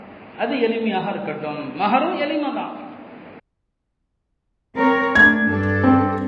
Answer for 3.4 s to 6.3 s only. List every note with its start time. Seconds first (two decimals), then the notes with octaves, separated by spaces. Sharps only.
4.74 C4 A#4 C#5
5.15 A3 D4 G#6
5.48 G2 D4 A4
5.84 C4